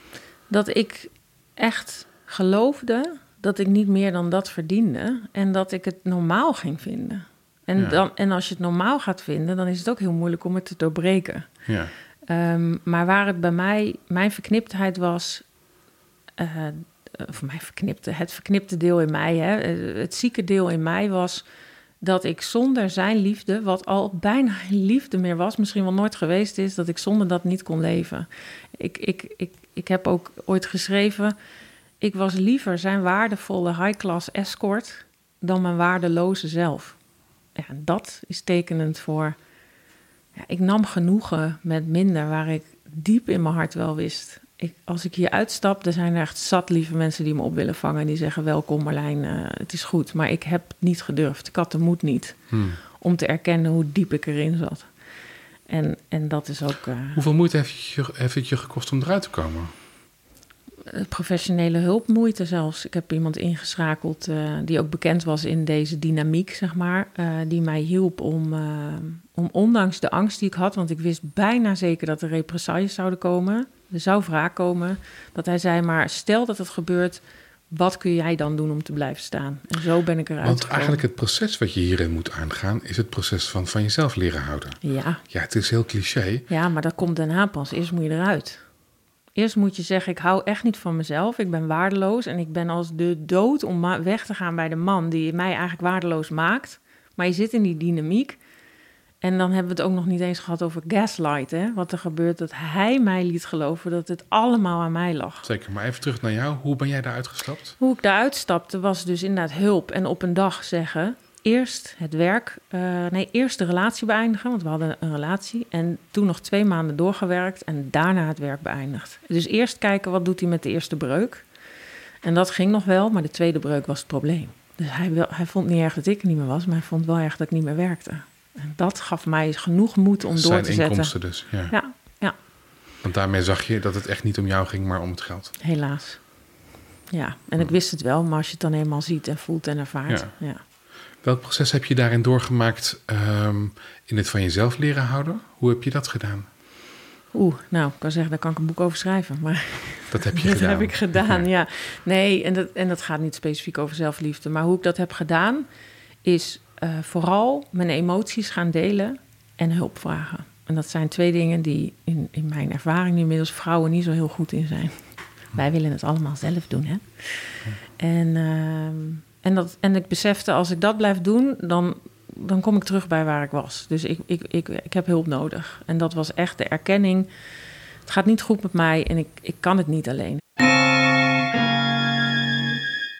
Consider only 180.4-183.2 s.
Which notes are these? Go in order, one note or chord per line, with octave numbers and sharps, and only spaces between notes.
C#3 C4 C#4 F5 A5 C#6 A#6 D#7
C#3 A#3 G#6 A6